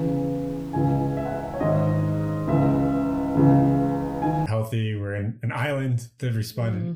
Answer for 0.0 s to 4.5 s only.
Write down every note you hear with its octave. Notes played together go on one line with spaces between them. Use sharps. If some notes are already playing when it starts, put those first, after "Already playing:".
Already playing: E2 C#3 E3
C#2 C#3 E3 G#5
E5
F#5
E5
C#5
G#2 D#3 D#5
C#2 C#3 E3 E5
C#2 C#3 E3
D#3 G#5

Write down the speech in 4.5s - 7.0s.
healthy. We're in an island that responded